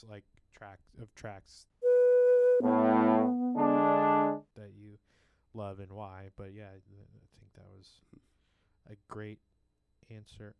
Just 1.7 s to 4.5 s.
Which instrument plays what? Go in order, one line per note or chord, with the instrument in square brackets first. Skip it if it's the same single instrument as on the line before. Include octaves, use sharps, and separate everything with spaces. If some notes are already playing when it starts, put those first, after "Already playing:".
[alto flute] B4
[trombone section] A2 [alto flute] B3
[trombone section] D3 G#3 D4